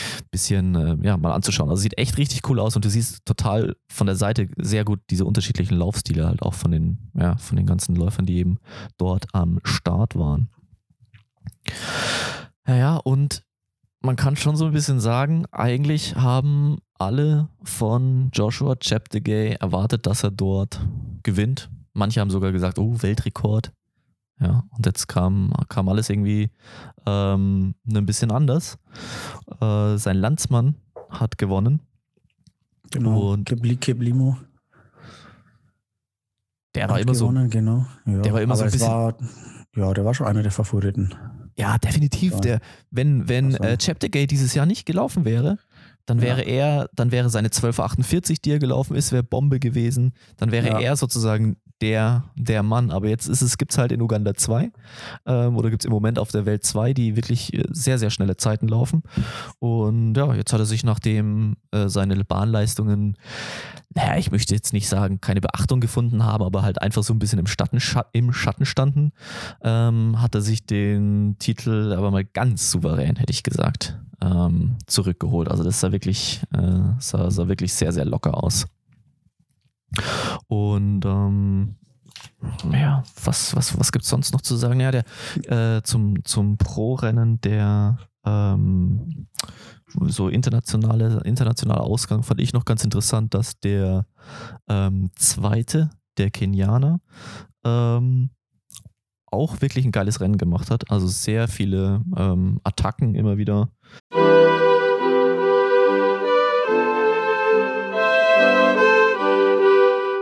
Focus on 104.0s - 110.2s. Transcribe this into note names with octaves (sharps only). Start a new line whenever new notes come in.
E3 G3 B3 D4 G4 B4
F3 C4 G4 B4
G4 B4
G3 D4
B4 D5
F3 B3 D4 A4 C5
G3 C4
C5 E5
G3 B3 D4
A4 C5
G3 D4 G4 B4
G4 B4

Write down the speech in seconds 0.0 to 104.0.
bisschen, äh, ja, mal anzuschauen. Also sieht echt richtig cool aus und du siehst total von der Seite sehr gut diese unterschiedlichen Laufstile halt auch von den, ja, von den ganzen Läufern, die eben dort am Start waren. Ja, ja, und man kann schon so ein bisschen sagen, eigentlich haben alle von Joshua Cheptegei erwartet, dass er dort gewinnt. Manche haben sogar gesagt, oh, Weltrekord. Ja, und jetzt kam, kam alles irgendwie ähm, ein bisschen anders. Äh, sein Landsmann hat gewonnen. Genau, und Kibli, Kiblimo. Der war immer gewonnen, so. Genau. Ja, der war immer so ein bisschen. War, ja, der war schon einer der Favoriten. Ja, definitiv. Der, wenn wenn also. äh, Chaptergate dieses Jahr nicht gelaufen wäre, dann wäre ja. er, dann wäre seine 1248, die er gelaufen ist, wäre Bombe gewesen. Dann wäre ja. er sozusagen der, der Mann. Aber jetzt ist es, gibt es halt in Uganda zwei ähm, oder gibt es im Moment auf der Welt zwei, die wirklich äh, sehr, sehr schnelle Zeiten laufen. Und ja, jetzt hat er sich nachdem äh, seine Bahnleistungen, naja, ich möchte jetzt nicht sagen, keine Beachtung gefunden haben, aber halt einfach so ein bisschen im, Schatten, im Schatten standen, ähm, hat er sich den Titel aber mal ganz souverän, hätte ich gesagt, ähm, zurückgeholt. Also das sah wirklich, äh, sah, sah wirklich sehr, sehr locker aus. Und ähm, ja, was, was, was gibt es sonst noch zu sagen? Ja, der äh, zum, zum Pro-Rennen der ähm, so internationale, internationale Ausgang fand ich noch ganz interessant, dass der ähm, zweite, der Kenianer, ähm, auch wirklich ein geiles Rennen gemacht hat. Also sehr viele ähm, Attacken immer wieder.